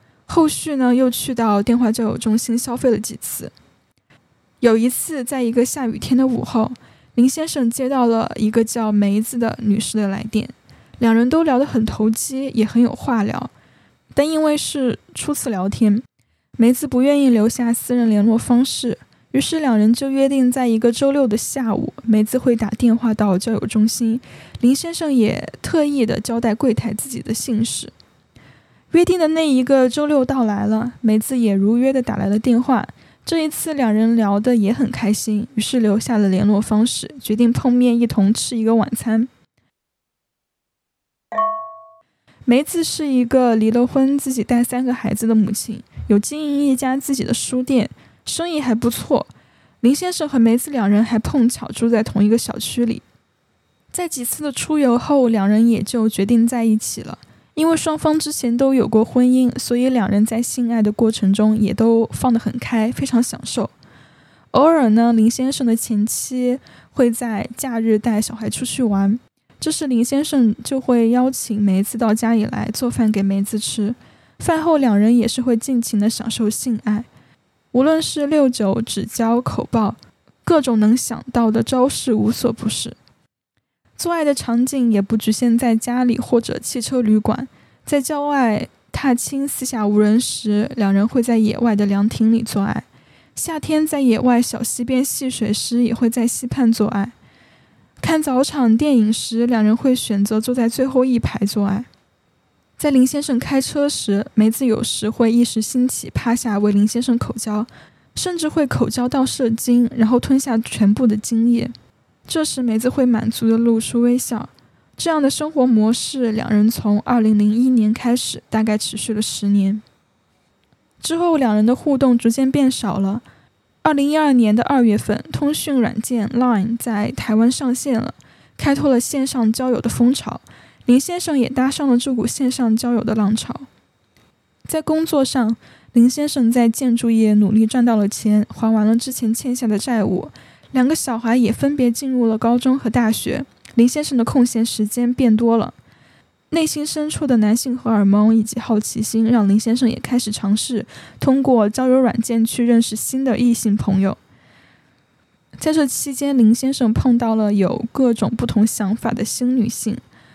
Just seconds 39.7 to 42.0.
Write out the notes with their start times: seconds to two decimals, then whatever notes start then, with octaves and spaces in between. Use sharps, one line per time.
41.32 F5
41.35 E5
41.38 C#6